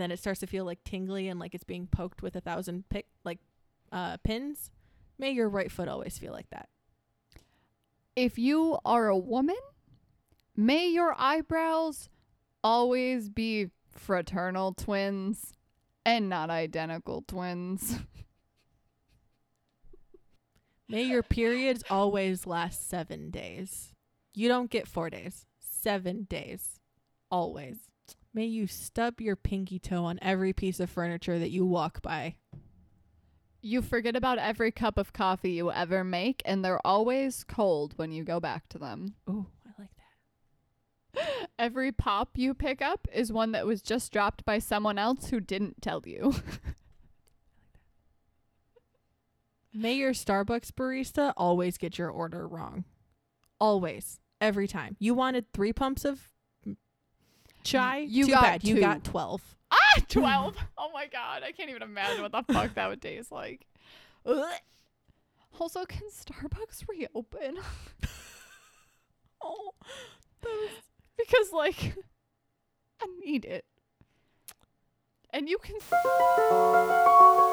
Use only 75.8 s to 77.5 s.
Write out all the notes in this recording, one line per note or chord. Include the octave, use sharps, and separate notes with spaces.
F5
C5
B5
A4
F#3
F5
F#5
C#6
F#4
C#5